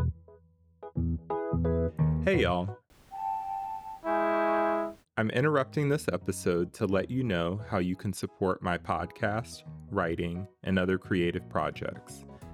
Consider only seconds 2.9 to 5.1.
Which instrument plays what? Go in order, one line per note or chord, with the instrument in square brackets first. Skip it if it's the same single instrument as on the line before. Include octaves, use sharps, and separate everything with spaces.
[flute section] G5 A5
[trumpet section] G#3 E4 [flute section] G#5 C#6 G6